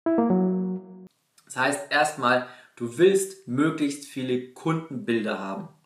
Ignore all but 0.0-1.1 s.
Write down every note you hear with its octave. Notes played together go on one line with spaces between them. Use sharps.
E4
A#3
F#3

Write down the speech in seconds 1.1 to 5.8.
Das heißt, erstmal Du willst möglichst viele Kundenbilder haben.